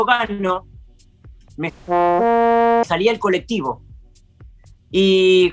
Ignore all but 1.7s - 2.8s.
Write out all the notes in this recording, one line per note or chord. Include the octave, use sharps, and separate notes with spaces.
F3
A#3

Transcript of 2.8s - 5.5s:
salía el colectivo. Y